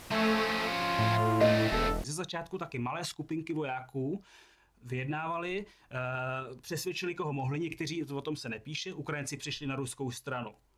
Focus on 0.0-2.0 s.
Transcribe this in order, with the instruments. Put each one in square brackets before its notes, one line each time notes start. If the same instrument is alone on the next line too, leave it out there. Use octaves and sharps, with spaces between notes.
[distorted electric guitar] F3 C#4 [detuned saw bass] A3
[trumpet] F4
[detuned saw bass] A2
[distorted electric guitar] G2 A3 [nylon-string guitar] D#5
[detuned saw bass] E1 [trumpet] A4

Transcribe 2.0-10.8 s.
Ze začátku taky malé skupinky vojáků vyjednávali, uh, přesvědčili, koho mohli, někteří, o tom se nepíše, Ukrajinci přišli na ruskou stranu.